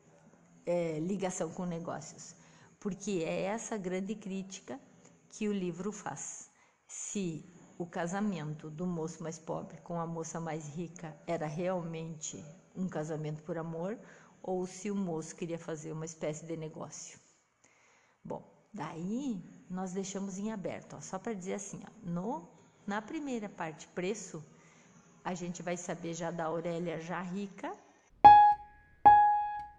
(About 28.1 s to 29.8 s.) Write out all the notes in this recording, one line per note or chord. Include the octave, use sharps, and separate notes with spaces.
G#5
G#5